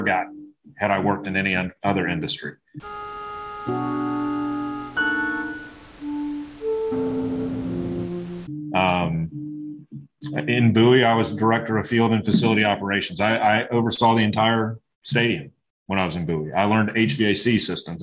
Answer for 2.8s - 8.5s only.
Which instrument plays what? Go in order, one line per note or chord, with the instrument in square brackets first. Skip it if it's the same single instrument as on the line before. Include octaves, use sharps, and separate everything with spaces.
[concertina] G#4 F6
[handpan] B2 F#4 [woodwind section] D4
[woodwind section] A#3 D4 D#4 [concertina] A4 A5 C#6 [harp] F#6
[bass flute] D4
A4
[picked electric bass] D1 A#1 C4
[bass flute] F3